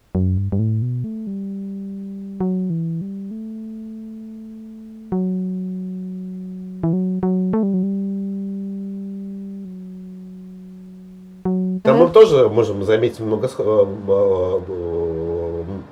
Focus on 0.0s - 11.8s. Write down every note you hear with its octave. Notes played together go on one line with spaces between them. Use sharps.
F#2
G2
G2
A2
B2
A3
G3
F#3
E3
G3
A3
F#3
E3
F#3
F#3
A3
G3
F#3
G3
F#3
F#3